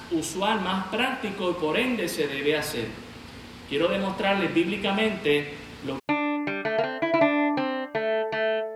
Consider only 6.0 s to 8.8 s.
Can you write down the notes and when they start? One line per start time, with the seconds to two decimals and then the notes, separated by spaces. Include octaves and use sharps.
6.09 D4
6.47 G3
6.65 A3
6.78 A#3
6.84 C4
7.02 E4
7.14 E4
7.21 D4
7.57 C4
7.95 A3
8.32 A3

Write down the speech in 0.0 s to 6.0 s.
usual, más práctico y por ende se debe hacer. Quiero demostrarles bíblicamente lo